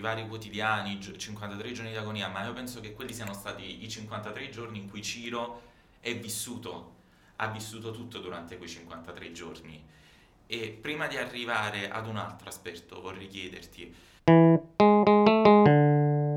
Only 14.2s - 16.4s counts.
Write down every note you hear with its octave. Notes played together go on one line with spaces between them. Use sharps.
E3
G#3
G#3
A3
G#3
D3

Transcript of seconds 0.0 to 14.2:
vari quotidiani 53 giorni di agonia, ma io penso che quelli siano stati i 53 giorni in cui Ciro è vissuto, ha vissuto tutto durante quei 53 giorni. E prima di arrivare ad un altro aspetto vorrei chiederti